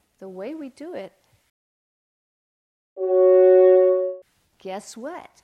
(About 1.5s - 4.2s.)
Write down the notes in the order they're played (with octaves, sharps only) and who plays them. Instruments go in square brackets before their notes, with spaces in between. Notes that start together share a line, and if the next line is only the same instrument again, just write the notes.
[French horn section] F#4 C#5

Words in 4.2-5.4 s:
guess what?